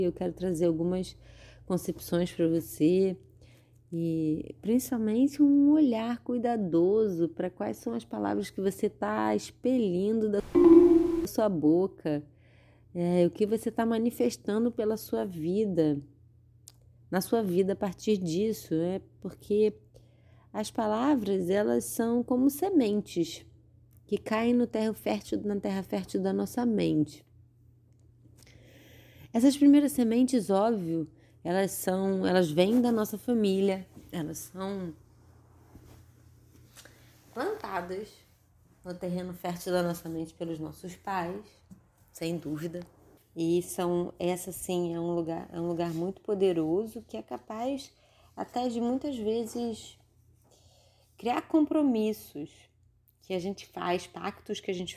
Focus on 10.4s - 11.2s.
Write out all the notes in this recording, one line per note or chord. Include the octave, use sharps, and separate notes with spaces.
D4 F4
E4
F4